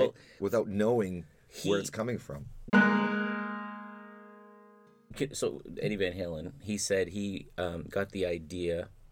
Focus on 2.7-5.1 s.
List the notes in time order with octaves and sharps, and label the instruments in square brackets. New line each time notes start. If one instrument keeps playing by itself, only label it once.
[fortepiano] G#3 A#3 A#4 F#6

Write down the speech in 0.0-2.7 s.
Well, Without knowing where it's coming from.